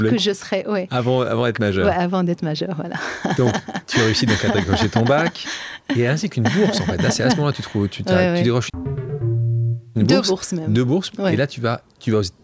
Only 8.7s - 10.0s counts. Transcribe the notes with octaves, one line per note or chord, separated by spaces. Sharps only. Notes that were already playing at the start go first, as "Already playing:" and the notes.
F2
C#3
C3
D3
A#2